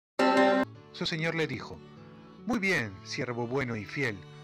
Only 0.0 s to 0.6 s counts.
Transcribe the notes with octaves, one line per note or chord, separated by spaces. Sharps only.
G3 C4
C4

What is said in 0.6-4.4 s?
Su señor le dijo, Muy bien, siervo bueno y fiel,